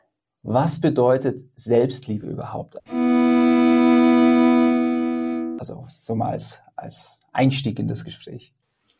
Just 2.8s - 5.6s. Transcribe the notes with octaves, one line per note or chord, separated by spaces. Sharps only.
B3 E4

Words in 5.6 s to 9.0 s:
Also so mal als, als Einstieg in das Gespräch.